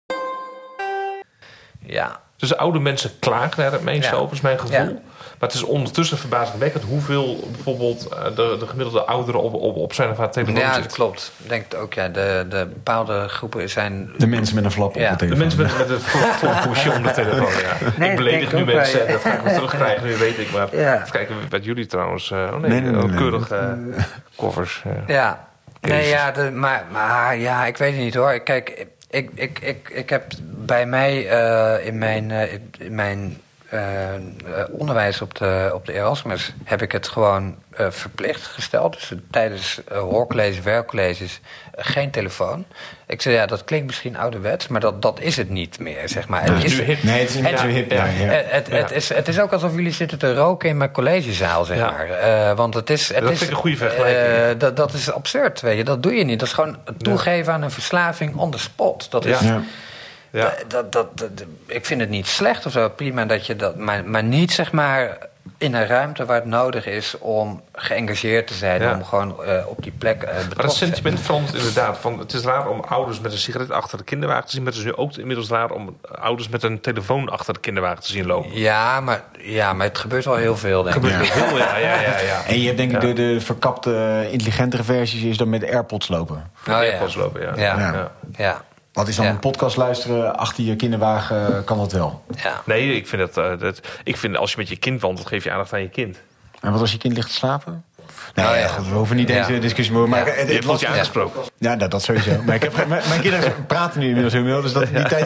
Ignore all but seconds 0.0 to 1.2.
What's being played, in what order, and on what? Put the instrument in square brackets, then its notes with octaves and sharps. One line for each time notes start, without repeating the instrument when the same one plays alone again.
[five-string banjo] C5
[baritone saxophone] G4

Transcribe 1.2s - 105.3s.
Ja. Dus de oude mensen klagen daar het meest ja. over, is mijn gevoel. Ja. Maar het is ondertussen verbazingwekkend hoeveel bijvoorbeeld eh, de, de gemiddelde ouderen op, op, op zijn of haar telefoon Ja, dat klopt. Ik denk het ook, ja. De, de bepaalde groepen zijn... De mensen met een flap Ja. op de De telefoon. mensen met, met een floppoesje om de telefoon, ja. Nee, ik beledig nu mensen, ja. dat ga ik wel terugkrijgen, nu weet ik. Maar Ja. even kijken wat jullie trouwens... eh, oh nee, Nee, nee, nee, nee. keurig eh, covers. ja. Ja. Nee, ja, de, maar, maar ja, ik weet het niet hoor. Kijk, ik, ik, ik, ik heb bij mij uh, in mijn, uh, in mijn onderwijs op de, op de Erasmus heb ik het gewoon verplicht gesteld. Dus tijdens hoorcolleges, werkcolleges, geen telefoon. Ik zei, ja, dat klinkt misschien ouderwets, maar dat, dat is het niet meer, zeg maar. Het is is, nu hip. Nee, het is niet zo hip. het, is, het is ook alsof jullie zitten te roken in mijn collegezaal, zeg maar. Eh, want het is. Het Dat is, vind ik een goede vergelijking. eh, dat, dat is absurd, weet je. Dat doe je niet. Dat is gewoon toegeven aan een verslaving on the spot. Dat is. Ja. Dat, dat, dat, ik vind het niet slecht of zo. Prima dat je dat. Maar, maar niet zeg maar in een ruimte waar het nodig is om geëngageerd te zijn. Ja. Om gewoon eh, op die plek eh Maar het betrokken te zijn. sentiment verandert inderdaad. Van, het is raar om ouders met een sigaret achter de kinderwagen te zien. Maar het is nu ook inmiddels raar om ouders met een telefoon achter de kinderwagen te zien lopen. Ja, maar, ja, maar het gebeurt wel heel veel, denk ik. Gebeurt heel, ja, ja, ja, ja. En je hebt denk ik Ja. de, de verkapte, intelligentere versies is dan met AirPods lopen. Oh, ja. Airpods lopen, ja. Ja. Ja. Ja, Wat is dan Ja. een podcast luisteren achter je kinderwagen, kan dat wel. ja. Nee, ik vind het, eh, dat, ik vind als je met je kind wandelt, geef je aandacht aan je kind. En wat als je kind ligt te slapen? Nou ja, ja. goed, we hoeven niet Ja. deze discussie meer. Maar Ja. het, hebt was, je aangesproken. ja, dat, dat sowieso. Maar ik heb, mijn, mijn kinderen praten nu inmiddels heel veel, dus dat, die tijd